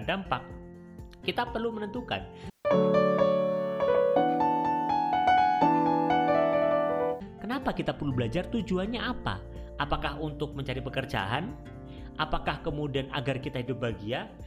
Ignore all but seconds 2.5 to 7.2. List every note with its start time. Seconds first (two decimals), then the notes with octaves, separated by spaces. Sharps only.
2.65 D5
2.70 D3 F#3 A3 C#5
2.94 D5
3.19 C#5
3.80 C#5
3.88 B4
3.95 C#5
4.16 E3 B3 D4 F#5
4.40 A5
4.65 A5
4.89 G#5
5.13 F#5
5.27 F#5
5.38 G#5
5.61 E3 B3 D4 A5
5.86 G#5
6.10 F#5
6.28 D5
6.35 E5
6.53 D5
6.62 E5
6.71 D5
6.89 B4
7.00 B4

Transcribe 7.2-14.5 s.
kenapa kita perlu belajar tujuannya apa. Apakah untuk mencari pekerjaan? Apakah kemudian agar kita hidup bahagia?